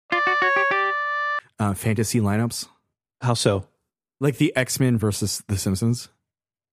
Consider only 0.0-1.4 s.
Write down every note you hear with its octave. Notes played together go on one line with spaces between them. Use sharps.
F4 D5
F#4
F#4 C#5
G4
G4 D5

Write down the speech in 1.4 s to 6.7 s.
uh, fantasy lineups, How so? like the X Men versus the Simpsons.